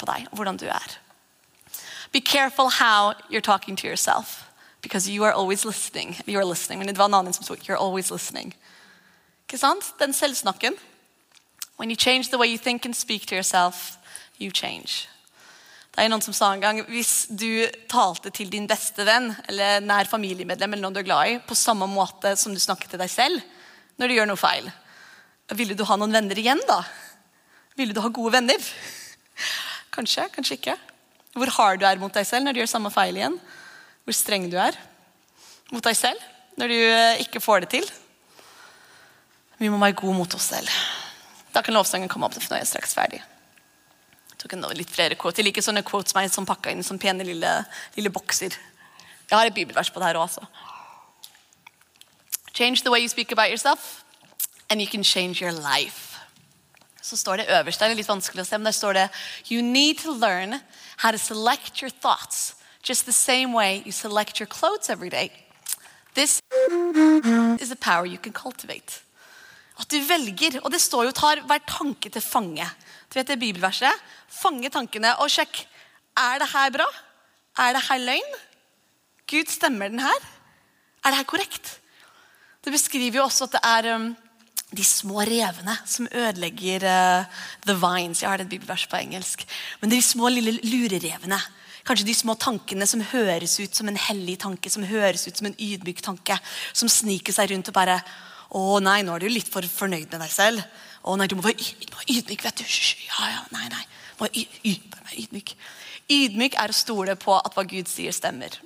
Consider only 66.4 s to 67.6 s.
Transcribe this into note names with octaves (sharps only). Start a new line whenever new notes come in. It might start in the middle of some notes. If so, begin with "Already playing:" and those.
C5
F4
D#4
A#3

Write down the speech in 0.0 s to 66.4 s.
deg, og hvordan du er. Be careful how you're talking to yourself. Because you are always listening. You are listening. Men det var en annen som sa you're always listening. Ikke sant? Den selvsnakken. When you change the way you think and speak to yourself, you change. Det er noen som sa en gang Hvis du talte til din beste venn eller nær familiemedlem eller noen du er glad i, på samme måte som du snakker til deg selv når du gjør noe feil, ville du ha noen venner igjen da? Ville du ha gode venner? Kanskje, kanskje ikke. Hvor hard du er mot deg selv når du gjør samme feil igjen. Hvor streng du er mot deg selv når du eh, ikke får det til. Vi må være gode mot oss selv. Da kan lovsangen komme opp. for jeg er straks ferdig. Jeg tok en litt flere quotes. Jeg liker sånne quotes meg som pakka inn som pene lille, lille, bokser. Jeg har et bibelvers på det her også. Change the way you speak about yourself, and you can change your life. Så står det øverst, det er litt vanskelig å se, men der står det You need to learn how to select your thoughts just the same way you select your clothes every day. This